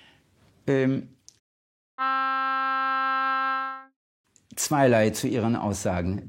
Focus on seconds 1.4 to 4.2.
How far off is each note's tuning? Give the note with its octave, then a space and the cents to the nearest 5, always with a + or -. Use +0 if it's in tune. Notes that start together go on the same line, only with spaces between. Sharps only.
C4 +30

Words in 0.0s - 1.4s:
Ähm,